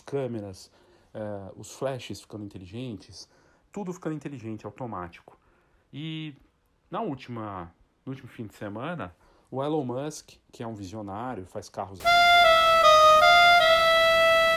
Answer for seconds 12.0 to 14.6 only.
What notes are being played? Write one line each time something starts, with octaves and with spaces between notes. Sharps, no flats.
F5
E5
D#5
F5
E5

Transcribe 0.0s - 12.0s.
câmeras, é, os flashes ficando inteligentes, tudo ficando inteligente, automático. E na última, no último fim de semana, o Elon Musk, que é um visionário, faz carros